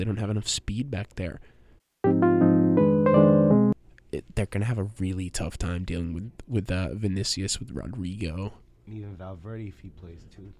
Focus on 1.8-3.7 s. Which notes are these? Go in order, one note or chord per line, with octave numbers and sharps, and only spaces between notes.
G#2 F3 C4 D#4 G4
F4
G#2 F3 C4 D#4
F2 D#3 G#3 D4 B4
C5
F2 D#3 G#3 D4 D5
B2 G#3 C4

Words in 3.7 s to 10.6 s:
It, they're gonna have a really tough time dealing with with uh, Vinicius, with Rodrigo, Even Valverde if he plays too.